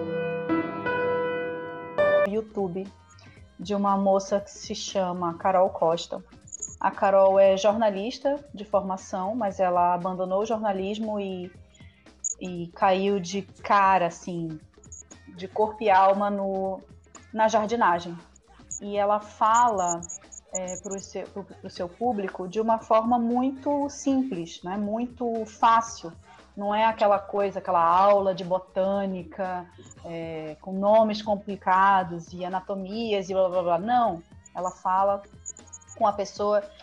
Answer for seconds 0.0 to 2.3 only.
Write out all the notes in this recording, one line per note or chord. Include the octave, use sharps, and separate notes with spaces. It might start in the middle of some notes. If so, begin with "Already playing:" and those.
Already playing: G2 E3 B4
E4
B4
D5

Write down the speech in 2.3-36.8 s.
YouTube, de uma moça que se chama Carol Costa. A Carol é jornalista de formação, mas ela abandonou o jornalismo e, e caiu de cara, assim, de corpo e alma no, na jardinagem. E ela fala é, para o seu, seu público de uma forma muito simples, né? muito fácil. Não é aquela coisa, aquela aula de botânica é, com nomes complicados e anatomias e blá blá blá. Não. Ela fala com a pessoa